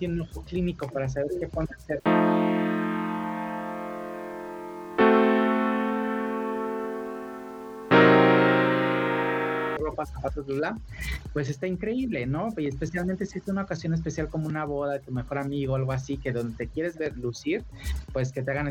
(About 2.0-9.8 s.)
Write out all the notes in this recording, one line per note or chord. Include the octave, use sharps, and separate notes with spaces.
F3 A3 D#4
A3 C4 F#4 A4
C3 F#3 C4 D#4 A#4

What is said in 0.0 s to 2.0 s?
tiene un ojo clínico para saber qué hacer